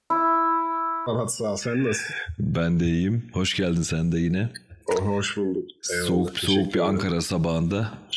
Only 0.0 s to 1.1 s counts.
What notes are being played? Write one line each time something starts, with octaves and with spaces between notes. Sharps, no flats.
E4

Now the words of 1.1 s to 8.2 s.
Anat sağ ol. Sen nasılsın? Ben de iyiyim. Hoş geldin sen de yine. Oh, hoş bulduk. Eyvallah, soğuk soğuk bir Ankara sabahında